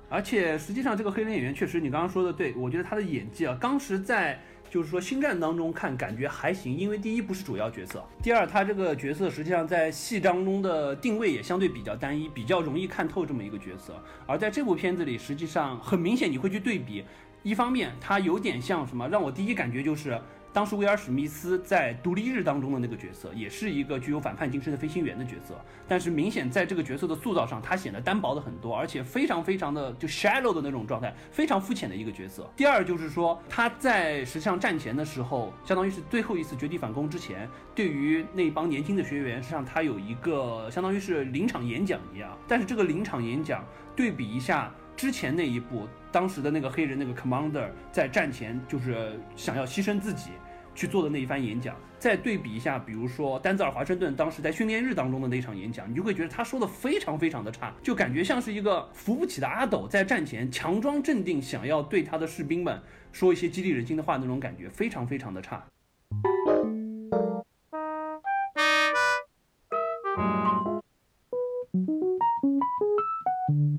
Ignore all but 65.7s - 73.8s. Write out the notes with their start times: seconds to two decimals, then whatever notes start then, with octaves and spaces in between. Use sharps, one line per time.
66.11 G#2
66.24 F#4 G4 A5 B5
66.46 D#4 F#4 G#4 C5 D5 D#5
66.63 A3
67.12 F#3 G#3 A4 A#4 D5 F5
67.73 D#4
68.25 G5
68.57 D#4 D5
68.94 B4
69.72 A#4 E5
70.04 G4
70.17 F#2 A2 G3 G#3
70.45 C6
70.66 G#3 F4 E5
71.33 B4
71.74 F#3
71.88 D#4
72.02 F#4
72.21 A#5
72.43 C#4
72.61 B5
72.81 G#4
72.98 E6
73.26 F#5
73.49 D3